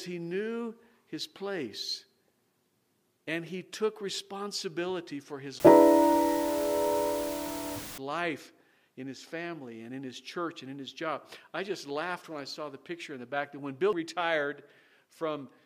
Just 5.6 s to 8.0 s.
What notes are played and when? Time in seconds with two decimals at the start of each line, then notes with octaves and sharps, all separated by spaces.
5.65 D4 E4 G#4 B4 A#5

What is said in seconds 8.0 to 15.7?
life in his family and in his church and in his job. I just laughed when I saw the picture in the back that when Bill retired from